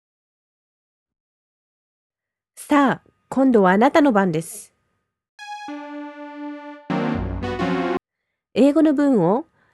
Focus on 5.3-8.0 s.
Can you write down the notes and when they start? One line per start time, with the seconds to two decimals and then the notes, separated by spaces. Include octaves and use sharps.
5.39 G#5
5.68 D4
6.90 D#3 F#3 A#3 C4 D4
7.15 A#1 F#2
7.41 G2 B3 F#4
7.59 F3 F#3 C4 C#4 F4 F#4